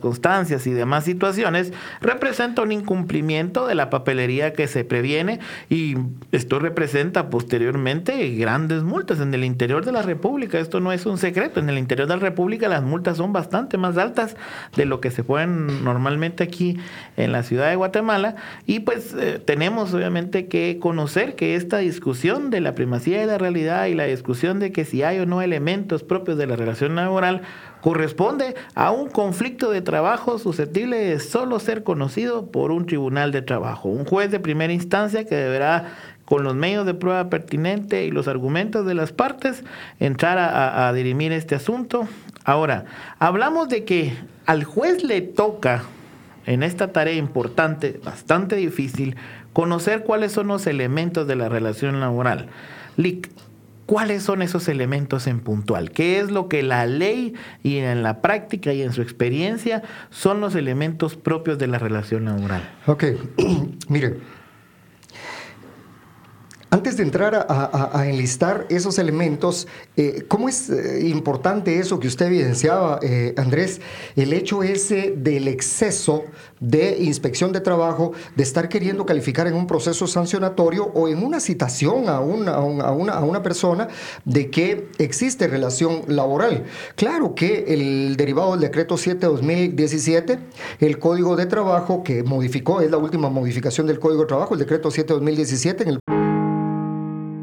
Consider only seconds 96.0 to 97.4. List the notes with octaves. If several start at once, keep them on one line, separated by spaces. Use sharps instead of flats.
D#3 G#3 D#4 G#4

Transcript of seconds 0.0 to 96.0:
constancias y demás situaciones representa un incumplimiento de la papelería que se previene y esto representa posteriormente grandes multas en el interior de la República. Esto no es un secreto. En el interior de la República las multas son bastante más altas de lo que se pueden normalmente aquí en la ciudad de Guatemala y pues eh, tenemos obviamente que conocer que esta discusión de la primacía de la realidad y la discusión de que si hay o no elementos propios de la relación laboral corresponde a un conflicto de trabajo susceptible de solo ser conocido por un tribunal de trabajo, un juez de primera instancia que deberá con los medios de prueba pertinente y los argumentos de las partes, entrar a, a dirimir este asunto. Ahora, hablamos de que al juez le toca en esta tarea importante, bastante difícil, conocer cuáles son los elementos de la relación laboral. Lick, ¿cuáles son esos elementos en puntual? ¿Qué es lo que la ley y en la práctica y en su experiencia son los elementos propios de la relación laboral? Ok, mire, Antes de entrar a, enlistar esos elementos, eh, ¿cómo es eh, importante eso que usted evidenciaba, eh, Andrés? El hecho ese del exceso de inspección de trabajo, de estar queriendo calificar en un proceso sancionatorio o en una citación a una, a una, a una persona de que existe relación laboral. Claro que el derivado del decreto 7-2017, el Código de Trabajo que modificó, es la última modificación del Código de Trabajo, el decreto 7-2017 en el